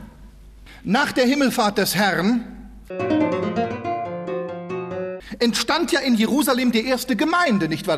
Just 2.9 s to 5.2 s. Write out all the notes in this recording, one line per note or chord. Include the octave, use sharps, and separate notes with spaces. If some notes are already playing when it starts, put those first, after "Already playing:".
Already playing: F#3
A#2 F#4
D#4
F3 D4
F#3
A#2 G#3
A#3
A#2
B3
D3 F4
F3
F3 F#4
F3
B2 F#4
F#3